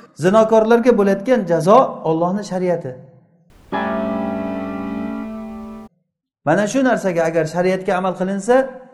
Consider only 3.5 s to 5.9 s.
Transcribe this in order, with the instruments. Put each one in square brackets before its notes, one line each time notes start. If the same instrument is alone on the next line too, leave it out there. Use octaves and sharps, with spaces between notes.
[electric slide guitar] G2 G#5 [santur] G3 D5 E5 [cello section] A3 [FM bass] C#4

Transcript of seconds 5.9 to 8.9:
Mana shu narsaga agar shariatga amal qilinsa